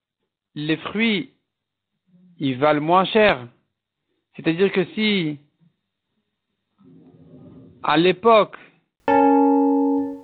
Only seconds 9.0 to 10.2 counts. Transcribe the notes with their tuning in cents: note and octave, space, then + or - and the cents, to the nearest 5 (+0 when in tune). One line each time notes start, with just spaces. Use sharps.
C#4 +0 A#4 +0 A5 +0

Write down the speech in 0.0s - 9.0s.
les fruits, ils valent moins cher. C'est-à-dire que si, à l'époque,